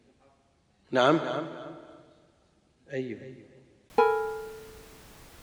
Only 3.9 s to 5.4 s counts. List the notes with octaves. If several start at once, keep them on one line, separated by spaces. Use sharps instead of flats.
A4 A#4 G#5 B5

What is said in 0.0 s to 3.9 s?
نعم. أيوه.